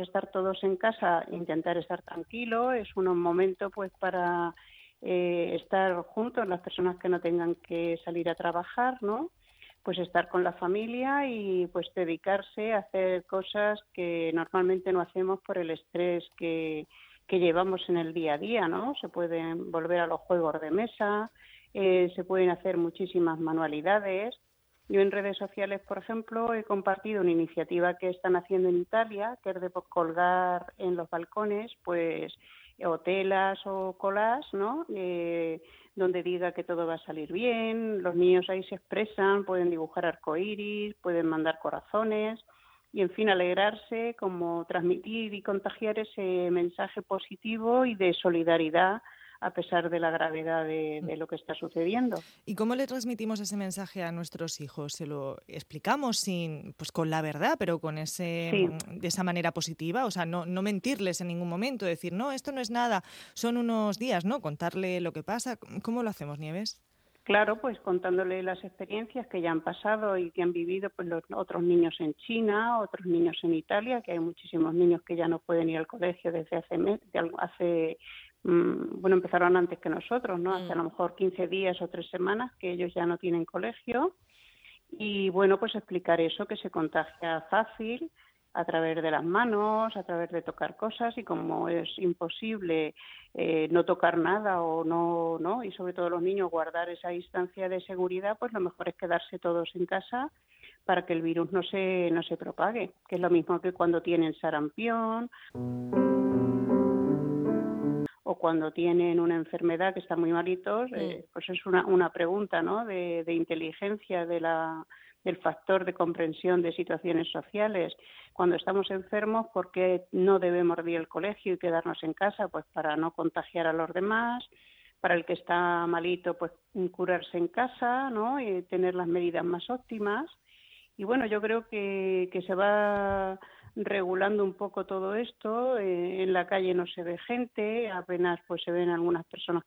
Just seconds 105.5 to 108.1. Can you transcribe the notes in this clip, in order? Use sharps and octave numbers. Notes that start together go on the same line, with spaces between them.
B2
G3 C4
B2
G3 C4
D3
A3 E4
D3